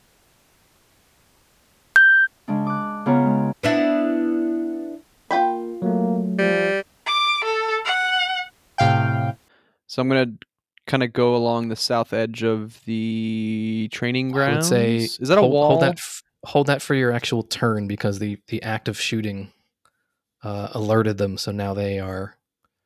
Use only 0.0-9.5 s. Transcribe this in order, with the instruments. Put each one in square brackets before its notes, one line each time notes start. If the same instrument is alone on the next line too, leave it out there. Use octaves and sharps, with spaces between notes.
[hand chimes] G6
[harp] C#3 G#3 D4
D6 F#6
C#3 B3 F4 C#5 A#5
G#3
[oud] B3 D4 E4
[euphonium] A#3 [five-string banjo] F4 G5 B5
[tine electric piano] F#3 A3 [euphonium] A#3
[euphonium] F3 [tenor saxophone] G3
[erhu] D6
A4
F#5
[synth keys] A2 C3 F5 G5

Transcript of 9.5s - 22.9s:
So I'm going to kind of go along the south edge of the training I grounds. say is that a hold, wall? Hold that, f- hold that for your actual turn because the the act of shooting uh, alerted them, so now they are